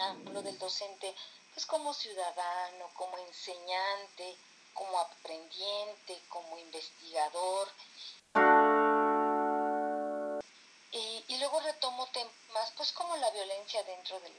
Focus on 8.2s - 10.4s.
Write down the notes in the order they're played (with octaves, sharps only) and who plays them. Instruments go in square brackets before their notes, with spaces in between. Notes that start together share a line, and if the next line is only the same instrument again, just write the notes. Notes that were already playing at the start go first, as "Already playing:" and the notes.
[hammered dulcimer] A3 D4 F#4 F5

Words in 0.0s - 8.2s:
hablo del docente pues como ciudadano, como enseñante, como aprendiente, como investigador.